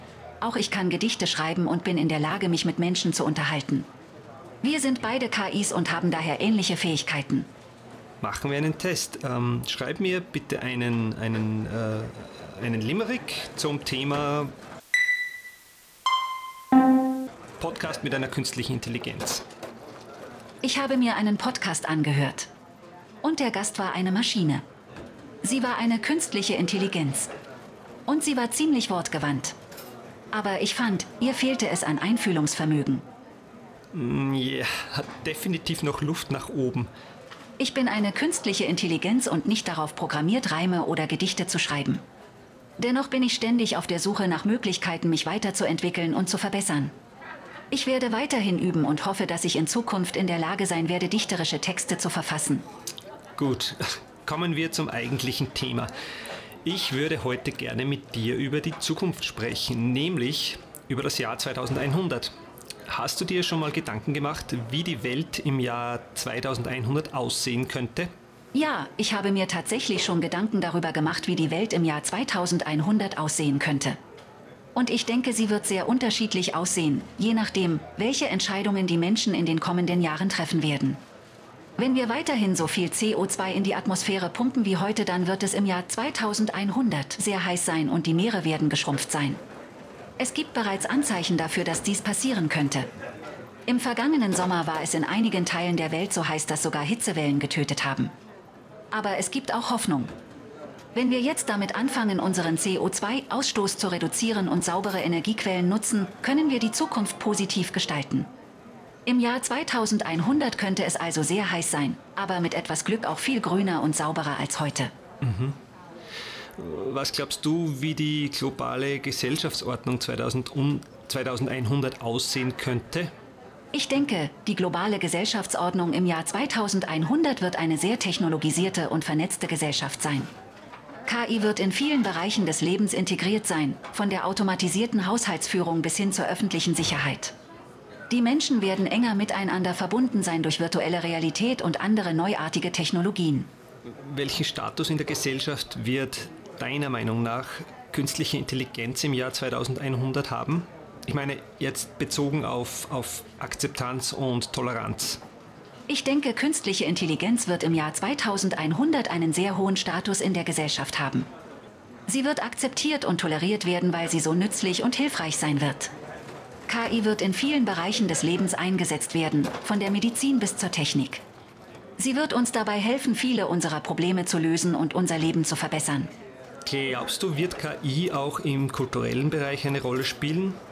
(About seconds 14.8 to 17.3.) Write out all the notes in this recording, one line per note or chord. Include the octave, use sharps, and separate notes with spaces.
B6
C6
C4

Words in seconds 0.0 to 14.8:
Auch ich kann Gedichte schreiben und bin in der Lage, mich mit Menschen zu unterhalten. Wir sind beide KIs und haben daher ähnliche Fähigkeiten. Machen wir einen Test. Ähm, schreib mir bitte einen, einen, äh, einen Limerick zum Thema